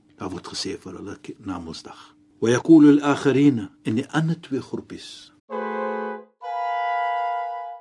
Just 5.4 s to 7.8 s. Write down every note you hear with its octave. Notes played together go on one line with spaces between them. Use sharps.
A3 F#4 G#4 B4 C5
A#4 B4 F5 G#5 B5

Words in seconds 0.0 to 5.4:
daar word gesê vir hulle na Mondsdag wa yaqulu al-akharin in die ander twee groepies